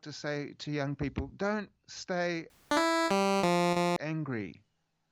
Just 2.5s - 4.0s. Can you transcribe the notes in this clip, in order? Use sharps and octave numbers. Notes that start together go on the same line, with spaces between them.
D4
E4
G3
F3
F3